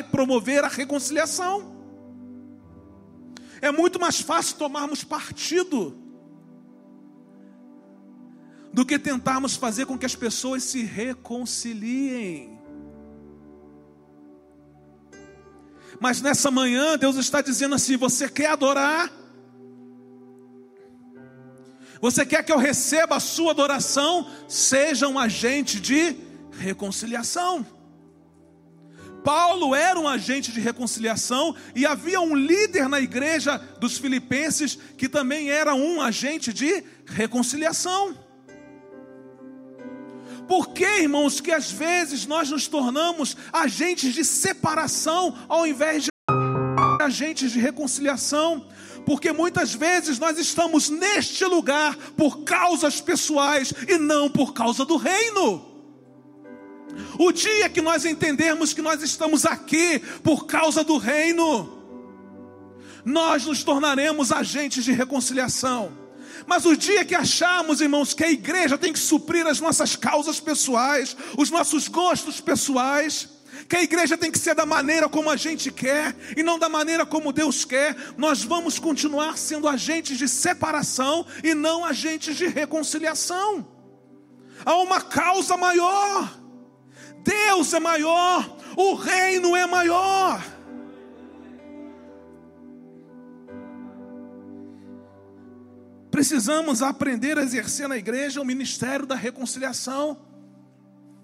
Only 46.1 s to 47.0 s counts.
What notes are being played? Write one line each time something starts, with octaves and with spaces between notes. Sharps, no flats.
C3 D#6
C3
C#6
D6